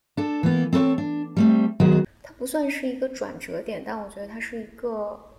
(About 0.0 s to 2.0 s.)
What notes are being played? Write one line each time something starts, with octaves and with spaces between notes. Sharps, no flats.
D4 A4
E3 A#3 B3
C4 A4 A#4 C#5
D4
G3 A3 C4
D#3 F#3 G#3 B3 F#4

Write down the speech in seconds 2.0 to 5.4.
它不算是一个转折点，但我觉得它是一个